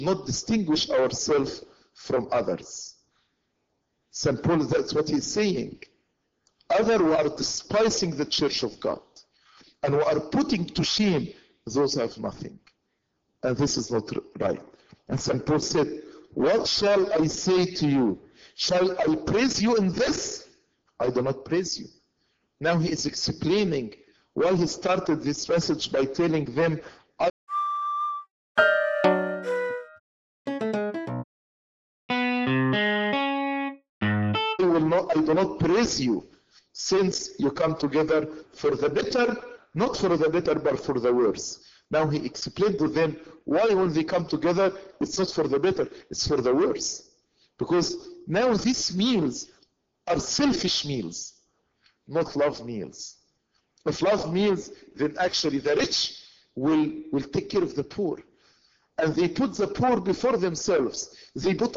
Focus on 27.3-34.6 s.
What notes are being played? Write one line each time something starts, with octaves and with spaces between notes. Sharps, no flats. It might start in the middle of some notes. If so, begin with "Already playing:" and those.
D6
D5 D#5 F6 G6
F#3 D4
B4
C#4
A3
G#3
E4
B1
B3
C3
G#3
C#4
G#2
A4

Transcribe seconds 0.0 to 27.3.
not distinguish ourselves from others. St. Paul, that's what he's saying. Others who are despising the church of God and who are putting to shame those who have nothing. And this is not right. And St. Paul said, What shall I say to you? Shall I praise you in this? I do not praise you. Now he is explaining why he started this message by telling them, I